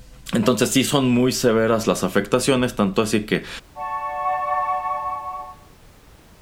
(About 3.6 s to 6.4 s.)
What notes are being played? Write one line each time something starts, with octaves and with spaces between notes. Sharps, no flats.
D5 F#5 A5 C#6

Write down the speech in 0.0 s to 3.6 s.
entonces sí son muy severas las afectaciones, tanto así que